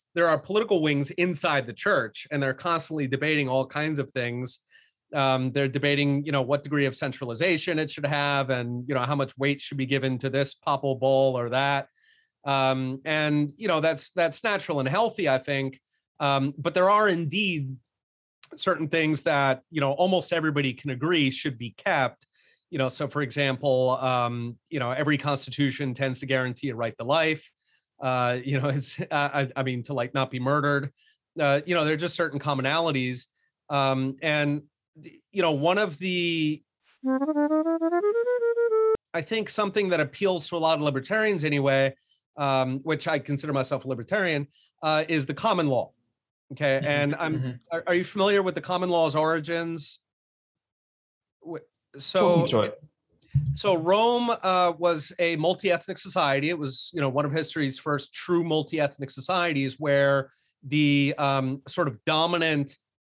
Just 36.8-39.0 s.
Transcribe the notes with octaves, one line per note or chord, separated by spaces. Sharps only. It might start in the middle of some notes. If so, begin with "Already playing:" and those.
C4
C#4
D#4
D4
D#4
E4
E4
F4
G#4
A#4
B4
A#4
A#4
A4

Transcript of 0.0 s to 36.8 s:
there are political wings inside the church and they're constantly debating all kinds of things. Um, they're debating, you know, what degree of centralization it should have and, you know, how much weight should be given to this papal bull or that. Um, and, you know, that's, that's natural and healthy, I think. Um, but there are indeed certain things that you know almost everybody can agree should be kept you know so for example um, you know every constitution tends to guarantee a right to life uh, you know it's uh, I, I, mean to like not be murdered uh, you know there are just certain commonalities um, and you know one of the